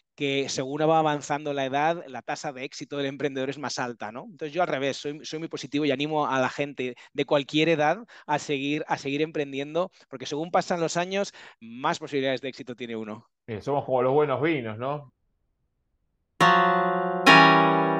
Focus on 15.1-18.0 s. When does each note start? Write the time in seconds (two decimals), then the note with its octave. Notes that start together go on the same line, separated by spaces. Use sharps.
16.40 F3 F#3
17.26 E3 G3 C#4 A#4 G#5